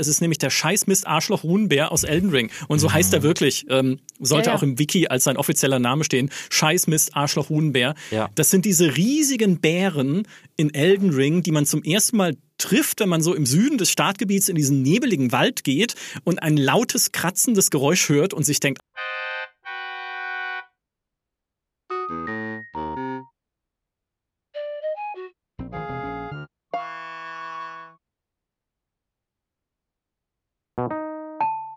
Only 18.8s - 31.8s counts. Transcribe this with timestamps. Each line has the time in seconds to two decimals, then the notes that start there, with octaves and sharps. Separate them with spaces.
18.96 C5 D#5 F#5 G5 A5
19.65 F#4 B4 F#5 G5
21.90 F#4 D#6
22.10 E2
22.27 A2 A#6
22.75 D#2 A#5
22.96 C3
24.55 D5
24.82 D#5
24.96 G#5
25.15 F#4
25.59 A#1 C4
25.72 G#1 D#3 F3 G#4 F5
25.88 E1 C3
26.03 A#1 C#4
26.31 D2 D3 F6
26.74 E3 F5 C#6
30.78 B2
30.91 D#4
31.41 A5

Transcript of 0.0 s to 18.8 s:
Es ist nämlich der Scheißmist Arschloch Runenbär aus Elden Ring. Und so heißt er wirklich. Ähm, sollte Ja, ja. auch im Wiki als sein offizieller Name stehen. Scheißmist Arschloch Runenbär. Ja. Das sind diese riesigen Bären in Elden Ring, die man zum ersten Mal trifft, wenn man so im Süden des Startgebiets in diesen nebeligen Wald geht und ein lautes, kratzendes Geräusch hört und sich denkt,